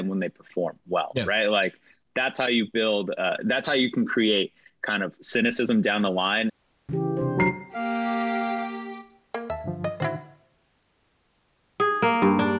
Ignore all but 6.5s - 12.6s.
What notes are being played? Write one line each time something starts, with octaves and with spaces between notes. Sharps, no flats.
C#3 E3 G4
C3 D4 C5
F#3 A#5 C7
A#3 G4 F5
A#3
D#2 E5 A5
G2 D3 F3
D#5
A2 D3 D#3 E4 F#4 C5
G#4
A#3
G2
D4